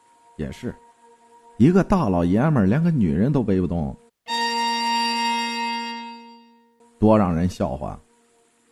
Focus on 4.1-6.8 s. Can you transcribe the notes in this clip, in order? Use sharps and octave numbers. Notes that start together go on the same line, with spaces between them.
A#3 A#5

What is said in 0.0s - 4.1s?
也是，一个大老爷们连个女人都背不动，